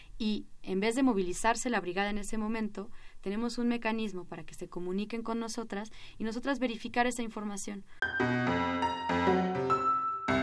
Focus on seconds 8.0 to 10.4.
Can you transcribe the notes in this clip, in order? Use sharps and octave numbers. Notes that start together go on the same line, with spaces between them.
G6
B2
F2
A#5
F2
F#3
C3
E6
C2